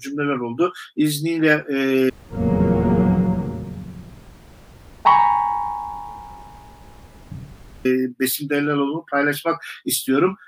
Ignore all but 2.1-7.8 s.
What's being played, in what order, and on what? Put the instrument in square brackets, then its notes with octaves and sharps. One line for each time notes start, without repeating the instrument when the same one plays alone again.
[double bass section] F1 E2 A#2 C#3 F#3 A#3
[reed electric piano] G5 G#5 A#5 B5 C#6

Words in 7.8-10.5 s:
Besim Dellaloğlu'nu paylaşmak istiyorum.